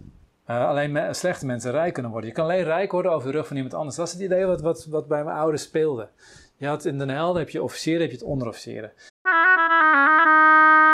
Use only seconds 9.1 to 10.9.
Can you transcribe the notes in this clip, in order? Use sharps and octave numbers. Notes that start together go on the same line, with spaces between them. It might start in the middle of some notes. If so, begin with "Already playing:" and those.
F#4
E4
F#4
E4
E4
D#4
C#4
D#4
E4
D#4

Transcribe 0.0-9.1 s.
uh, alleen slechte mensen rijk kunnen worden. Je kan alleen rijk worden over de rug van iemand anders. Dat is het idee wat, wat, wat bij mijn ouders speelde. Je had in Den Helder heb je officieren, heb je het onderofficieren.